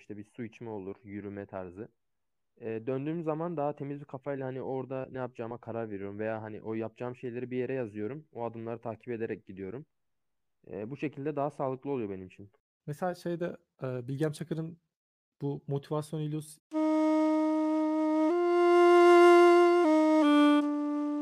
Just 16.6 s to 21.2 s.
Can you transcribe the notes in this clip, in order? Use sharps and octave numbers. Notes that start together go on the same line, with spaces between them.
D#4
F4
D#4
D4
D4